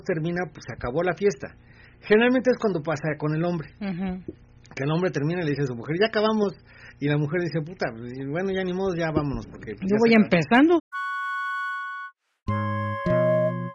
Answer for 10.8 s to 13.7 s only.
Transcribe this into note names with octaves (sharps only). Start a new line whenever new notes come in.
C#6 F#6
G#2 C#5 C6
B2 F3 D#5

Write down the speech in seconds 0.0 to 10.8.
termina, pues se acabó la fiesta Generalmente es cuando pasa con el hombre. Que el hombre termina y le dice a su mujer, ya acabamos. Y la mujer dice, puta, pues, bueno, ya ni modo, ya vámonos. porque pues, Yo voy empezando.